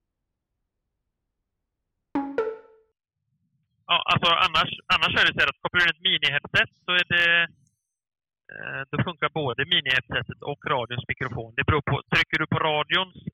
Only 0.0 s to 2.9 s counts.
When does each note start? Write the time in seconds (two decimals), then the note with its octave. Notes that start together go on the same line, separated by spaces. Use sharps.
2.15 C#4
2.38 A4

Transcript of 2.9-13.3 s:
Ja, alltså annars, annars är det så här att kopplar du in ett mini-headset så är det eh, då funkar både mini-headsetet och radions mikrofon. Det beror på, trycker du på radions